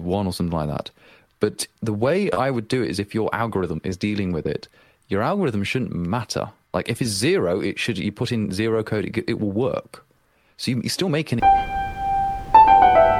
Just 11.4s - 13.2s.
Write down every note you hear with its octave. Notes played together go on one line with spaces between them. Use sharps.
G5
A5
G5
F#5
E5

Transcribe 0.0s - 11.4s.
one or something like that. But the way I would do it is if your algorithm is dealing with it, your algorithm shouldn't matter. Like if it's zero, it should you put in zero code, it, it will work. So you, you're still making